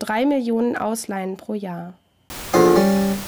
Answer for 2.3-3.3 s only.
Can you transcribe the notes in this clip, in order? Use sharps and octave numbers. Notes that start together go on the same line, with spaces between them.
A#1 E2 D3 F3 C5 D#6
G3 C#4